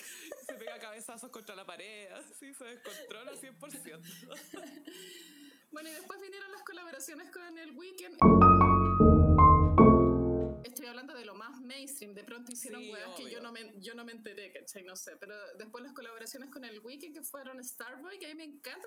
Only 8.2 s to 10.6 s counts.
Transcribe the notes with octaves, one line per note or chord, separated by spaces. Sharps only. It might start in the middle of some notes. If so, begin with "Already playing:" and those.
F#1 F#2 F3 A3 C#6
D#6
C#6
F1 D#2 D#3 A3
C6
C#2 C3 F3 A3 C#6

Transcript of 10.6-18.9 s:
Estoy hablando de lo más mainstream. De pronto hicieron sí, que yo no, me, yo no me enteré, ¿cachai? No sé. Pero después las colaboraciones con el Weekend que fueron Starboy, que a mí me encanta